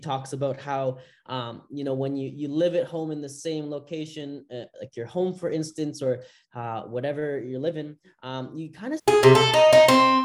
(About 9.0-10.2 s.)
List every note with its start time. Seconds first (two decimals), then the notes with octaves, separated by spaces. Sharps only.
9.08 G#4
9.23 C3
9.35 A4
9.54 D#4
9.73 D#4
9.88 C4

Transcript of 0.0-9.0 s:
talks about how um, you know when you you live at home in the same location uh, like your home for instance or uh, whatever you're living um, you kind of